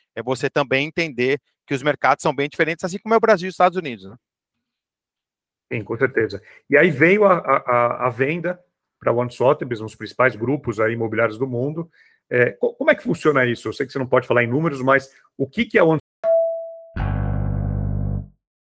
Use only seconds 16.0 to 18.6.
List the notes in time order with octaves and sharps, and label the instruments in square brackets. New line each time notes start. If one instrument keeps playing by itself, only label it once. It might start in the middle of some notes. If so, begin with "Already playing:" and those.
[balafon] E5
[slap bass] G1 F2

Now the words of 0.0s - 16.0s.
é você também entender que os mercados são bem diferentes, assim como é o Brasil e os Estados Unidos. Né? Sim, com certeza. E aí veio a, a, a venda para One Sotheby's, um dos principais grupos aí, imobiliários do mundo. É, como é que funciona isso? Eu sei que você não pode falar em números, mas o que, que a One